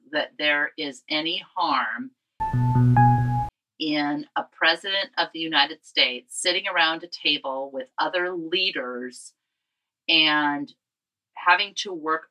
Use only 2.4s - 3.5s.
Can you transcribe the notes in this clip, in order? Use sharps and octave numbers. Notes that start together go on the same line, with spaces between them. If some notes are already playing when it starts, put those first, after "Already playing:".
Already playing: A5
B2
B2
B2 G#5
B2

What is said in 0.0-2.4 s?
that there is any harm